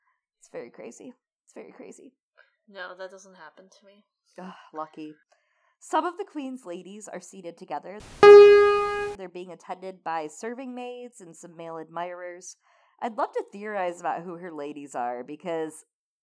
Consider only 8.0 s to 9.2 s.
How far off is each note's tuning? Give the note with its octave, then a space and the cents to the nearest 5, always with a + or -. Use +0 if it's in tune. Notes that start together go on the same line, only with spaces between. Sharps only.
G#4 -25